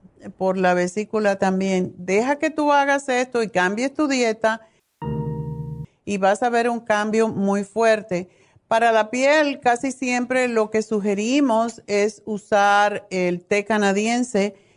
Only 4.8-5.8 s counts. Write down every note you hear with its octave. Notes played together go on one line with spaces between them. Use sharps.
D2 C3 D#3 A#5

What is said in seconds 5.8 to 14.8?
y vas a ver un cambio muy fuerte. Para la piel, casi siempre lo que sugerimos es usar el té canadiense,